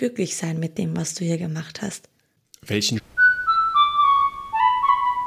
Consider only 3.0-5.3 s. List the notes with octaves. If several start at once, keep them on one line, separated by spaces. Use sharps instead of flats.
F#6
E6
D6
D6
C#6
A5
B5
C#6
B5
B5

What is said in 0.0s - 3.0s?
glücklich sein mit dem, was du hier gemacht hast. Welchen